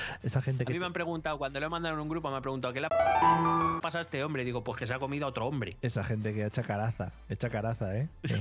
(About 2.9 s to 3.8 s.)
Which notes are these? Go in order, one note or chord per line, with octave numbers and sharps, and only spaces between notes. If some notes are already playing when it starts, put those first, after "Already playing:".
E5
F#5
G5
A5
E3 B5
D6
C#6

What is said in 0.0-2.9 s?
Esa gente A mí que. me han preguntado, cuando lo he mandado en un grupo, me han preguntado, ¿qué le